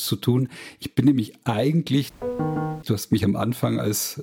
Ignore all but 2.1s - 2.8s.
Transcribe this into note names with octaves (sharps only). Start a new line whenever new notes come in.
B3
D#3
D#3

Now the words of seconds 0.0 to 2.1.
zu tun. Ich bin nämlich eigentlich,